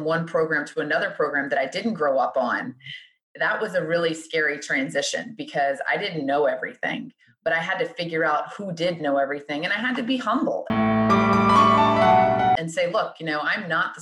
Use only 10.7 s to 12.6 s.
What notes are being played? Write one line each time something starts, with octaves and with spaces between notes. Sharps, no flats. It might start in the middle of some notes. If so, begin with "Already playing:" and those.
Already playing: A1 A2
G3 D6
D6
B5
D4 C#6
A5
E5
B1 F#5
F#5